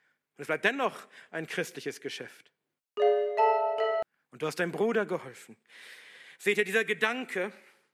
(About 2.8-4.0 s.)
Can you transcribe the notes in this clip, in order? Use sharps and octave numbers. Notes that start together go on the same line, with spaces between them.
G#4 D5 F5
A4 E5 A5
A4 E5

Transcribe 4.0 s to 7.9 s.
Und du hast deinem Bruder geholfen. Seht ihr, dieser Gedanke,